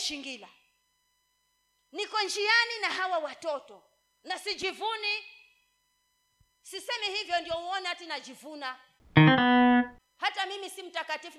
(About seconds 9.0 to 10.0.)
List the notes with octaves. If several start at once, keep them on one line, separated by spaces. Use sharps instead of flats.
D#3
C4
B3